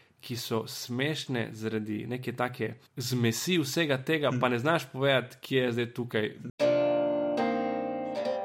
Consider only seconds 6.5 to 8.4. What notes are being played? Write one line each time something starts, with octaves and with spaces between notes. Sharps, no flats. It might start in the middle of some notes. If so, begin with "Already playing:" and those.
F2 C3 D#3 A#3 D4
G2 D#3 A#3 C4
G#2 G3 A#3 D4
C4